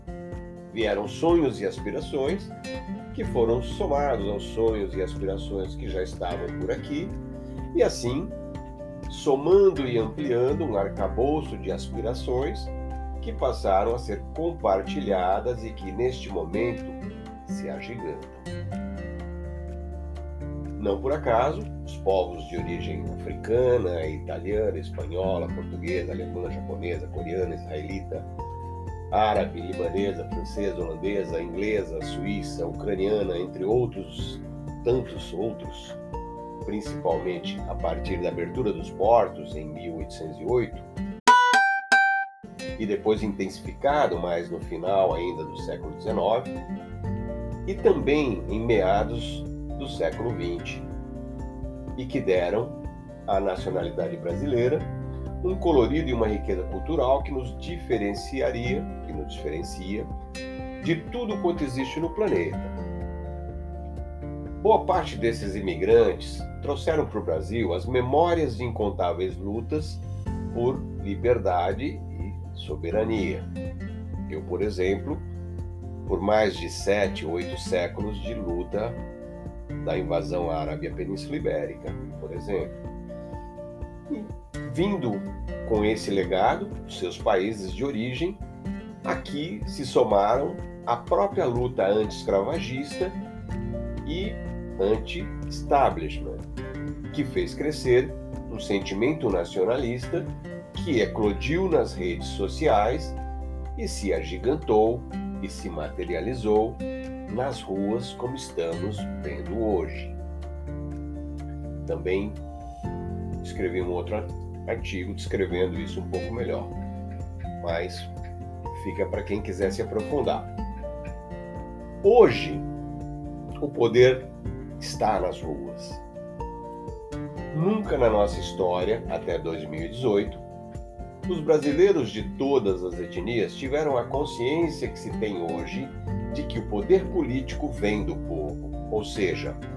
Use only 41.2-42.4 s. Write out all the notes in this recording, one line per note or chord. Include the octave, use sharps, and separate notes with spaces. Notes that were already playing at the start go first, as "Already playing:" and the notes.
B4
G5
G5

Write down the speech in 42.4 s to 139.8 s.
e depois intensificado mais no final ainda do século XIX e também em meados do século XX e que deram à nacionalidade brasileira um colorido e uma riqueza cultural que nos diferenciaria e nos diferencia de tudo quanto existe no planeta. Boa parte desses imigrantes trouxeram para o Brasil as memórias de incontáveis lutas por liberdade e soberania. Eu, por exemplo, por mais de sete, oito séculos de luta da invasão árabe à Península Ibérica, por exemplo. E, vindo com esse legado, seus países de origem, aqui se somaram a própria luta anti-escravagista e anti-establishment, que fez crescer um sentimento nacionalista que eclodiu nas redes sociais e se agigantou e se materializou nas ruas como estamos vendo hoje. Também escrevi um outro artigo descrevendo isso um pouco melhor, mas fica para quem quiser se aprofundar. Hoje, o poder está nas ruas. Nunca na nossa história, até 2018, os brasileiros de todas as etnias tiveram a consciência que se tem hoje de que o poder político vem do povo, ou seja,